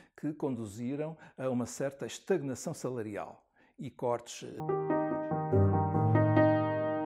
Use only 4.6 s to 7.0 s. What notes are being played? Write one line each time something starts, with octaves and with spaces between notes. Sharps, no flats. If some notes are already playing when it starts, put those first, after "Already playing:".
Already playing: D#3
G4
D#4
D#4
D#3
G2 G3
D#3
A2 D#3
D#4
D#4